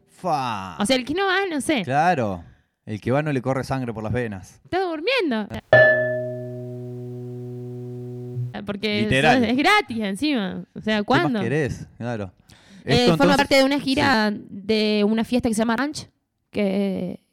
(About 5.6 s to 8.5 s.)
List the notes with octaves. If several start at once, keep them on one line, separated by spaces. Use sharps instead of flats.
B2 D#5